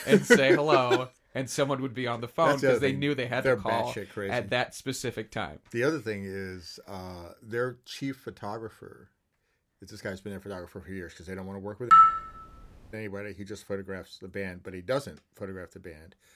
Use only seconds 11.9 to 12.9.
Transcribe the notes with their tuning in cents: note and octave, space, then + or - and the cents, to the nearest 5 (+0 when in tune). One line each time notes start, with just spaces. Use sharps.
E6 +0